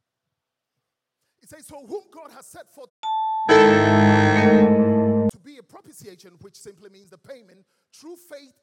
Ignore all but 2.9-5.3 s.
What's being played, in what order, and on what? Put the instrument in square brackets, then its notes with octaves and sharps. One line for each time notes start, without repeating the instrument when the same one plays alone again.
[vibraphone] A5
[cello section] G#2 [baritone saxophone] D#3 [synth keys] E4 A4
[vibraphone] A3 A#4 D#5